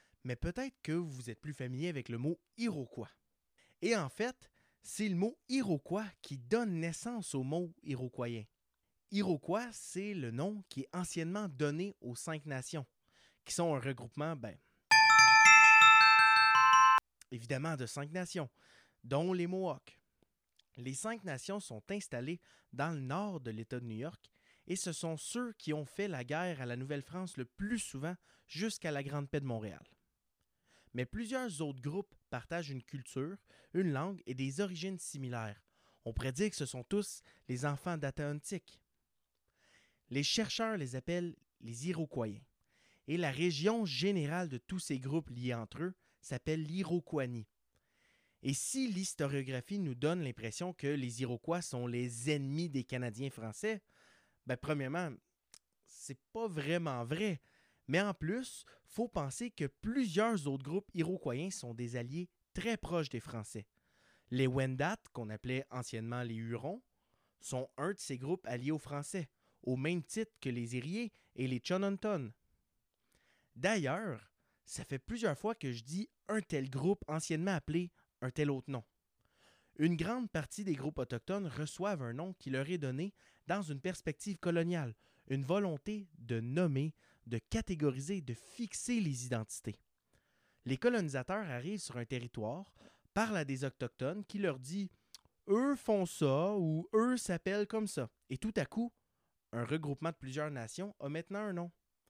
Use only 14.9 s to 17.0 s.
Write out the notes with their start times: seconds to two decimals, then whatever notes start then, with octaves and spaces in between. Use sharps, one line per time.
14.91 A5 A6 D7
15.10 E6
15.19 A6 D7
15.28 A5
15.45 E6 C7 E7
15.64 A5
15.82 E6
16.01 G6
16.19 G6
16.36 G6
16.55 C6
16.73 C6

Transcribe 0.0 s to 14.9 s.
mais peut-être que vous êtes plus familier avec le mot iroquois. Et en fait, c'est le mot iroquois qui donne naissance au mot iroquoien. Iroquois, c'est le nom qui est anciennement donné aux cinq nations, qui sont un regroupement, ben,